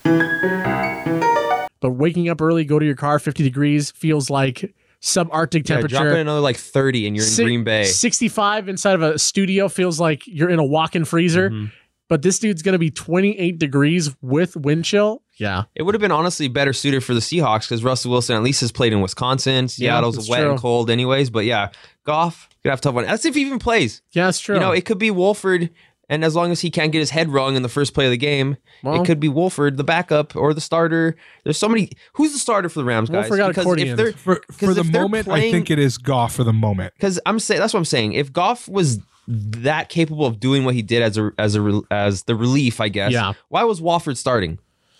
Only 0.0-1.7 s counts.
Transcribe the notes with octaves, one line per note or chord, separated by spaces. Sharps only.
E3
G#6
F#3
C2
C#7
E3
A#4
D5
F#5